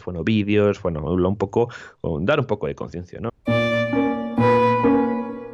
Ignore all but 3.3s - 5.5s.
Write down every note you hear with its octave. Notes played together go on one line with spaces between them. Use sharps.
A#2 D5
A#3 C#4
A#2 B4
A#3 C#4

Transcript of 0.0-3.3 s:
bueno, vídeos, bueno, un poco, dar un poco de conciencia, ¿no?